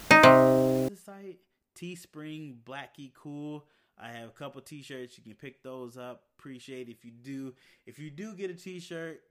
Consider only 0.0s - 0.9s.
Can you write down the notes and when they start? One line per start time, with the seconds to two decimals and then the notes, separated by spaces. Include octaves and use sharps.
0.11 D#4
0.23 C3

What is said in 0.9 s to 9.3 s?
the site? Teespring Blackie Cool. I have a couple t-shirts. You can pick those up. Appreciate if you do. If you do get a t-shirt,